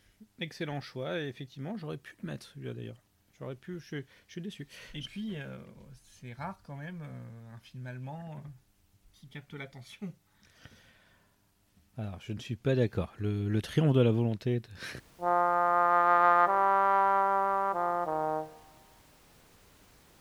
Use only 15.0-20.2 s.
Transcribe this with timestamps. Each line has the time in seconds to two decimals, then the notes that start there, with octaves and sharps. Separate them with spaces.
15.21 F3
16.48 G3
17.74 F3
18.06 D#3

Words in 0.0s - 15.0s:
excellent choix. Et effectivement, j'aurais pu le mettre celui-là d'ailleurs. J'aurais pu, je, suis- je suis déçu. Et puis euh, c'est rare quand même euh, un film allemand euh, qui capte l'attention. Alors, je ne suis pas d'accord. Le, le triomphe de la volonté, de-